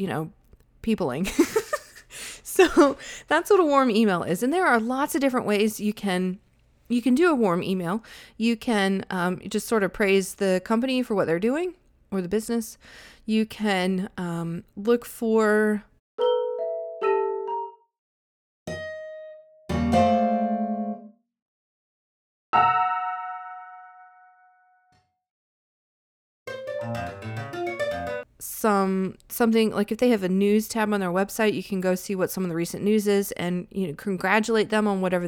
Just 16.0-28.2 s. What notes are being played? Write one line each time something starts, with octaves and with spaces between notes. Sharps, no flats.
A4 B4 A#5 E6 G7
E5
G4 A4 A5 E6 A#6 D#7
A#5
D#5
D#2 C#3 G3
G#3 A3 C5 D5 F5
F#5 A#5 E6
C5
D5
A#2
F2
G2
A2
C#3
F4
C#5
D5
F2
B3